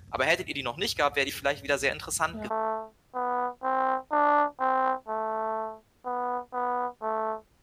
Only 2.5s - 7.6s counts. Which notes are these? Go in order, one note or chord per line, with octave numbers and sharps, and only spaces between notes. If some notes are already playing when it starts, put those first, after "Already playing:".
Already playing: A3
B3
C4
D4
C4
A3
B3
B3
A3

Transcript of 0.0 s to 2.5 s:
Aber hättet ihr die noch nicht gehabt, wäre die vielleicht wieder sehr interessant ja.